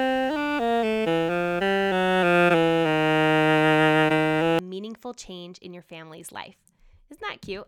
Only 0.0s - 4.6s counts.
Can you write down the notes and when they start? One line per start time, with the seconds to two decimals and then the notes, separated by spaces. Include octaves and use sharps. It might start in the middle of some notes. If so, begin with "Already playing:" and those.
Already playing: C4
0.30 D#4
0.36 D4
0.59 A#3
0.83 A3
1.06 E3
1.29 F3
1.61 G3
1.91 F#3
2.23 F3
2.50 F3
2.54 E3
2.85 D#3
4.10 D#3
4.41 E3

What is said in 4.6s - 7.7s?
meaningful change in your family's life. Isn't that cute?